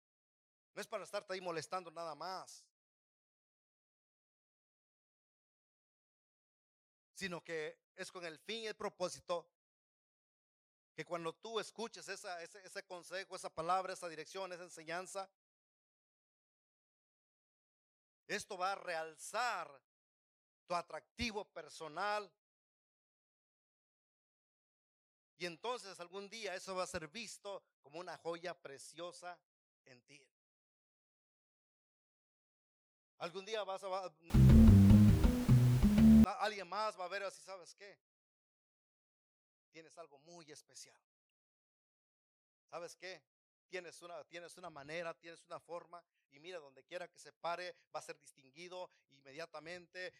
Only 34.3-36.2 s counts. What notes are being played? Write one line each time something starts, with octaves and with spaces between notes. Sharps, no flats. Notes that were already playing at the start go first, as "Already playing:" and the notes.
C2
D1
G2
G#2
D#2
B3
B2
G#3
D2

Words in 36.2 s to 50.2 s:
alguien más va a ver así, ¿sabes qué? Tienes algo muy especial. ¿Sabes qué? Tienes una, tienes una manera, tienes una forma y mira, donde quiera que se pare, va a ser distinguido inmediatamente.